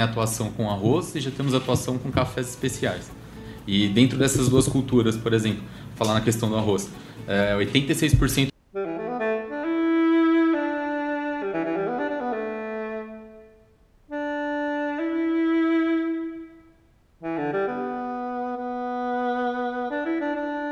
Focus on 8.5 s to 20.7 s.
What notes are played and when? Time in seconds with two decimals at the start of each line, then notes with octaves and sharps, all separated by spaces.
8.75 G3
8.86 E3
8.98 A3
9.08 B3
9.19 A3
9.49 D4
9.64 E4
10.54 D4
11.43 G3
11.53 E3
11.65 E3
11.77 G3
11.88 B3
11.99 D4
12.10 D4
12.20 B3
12.33 A3
14.11 D4
14.99 E4
17.23 E3
17.38 D3
17.53 G3
17.68 B3
18.57 B3
19.90 D4
20.05 E4
20.21 D4
20.36 D4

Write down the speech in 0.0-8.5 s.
atuação com arroz e já temos atuação com cafés especiais. E dentro dessas duas culturas, por exemplo, falar na questão do arroz, é, 86%